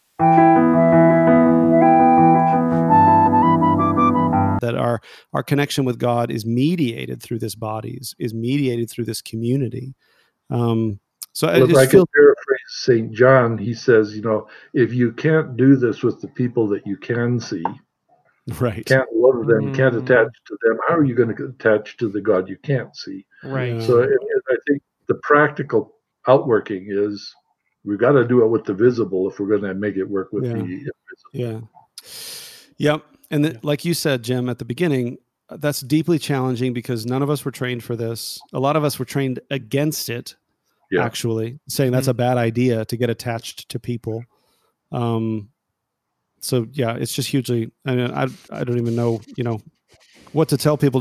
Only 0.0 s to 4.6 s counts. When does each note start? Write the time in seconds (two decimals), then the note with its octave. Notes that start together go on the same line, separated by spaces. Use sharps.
0.19 E3 G5
0.37 E4
0.56 B3
0.74 E3 E5
0.92 E3
1.10 E4
1.27 B3
1.46 E3
1.64 E3
1.71 E5
1.81 E4 G5
1.99 B3
2.18 E3
2.35 E4
2.53 B3
2.72 E3
2.89 G2 A5
3.07 E4
3.25 B3
3.32 A5
3.42 E3 B5
3.61 G2 B5
3.78 E4 D6
3.96 B3 D6
4.14 E3 B5
4.32 G2 G5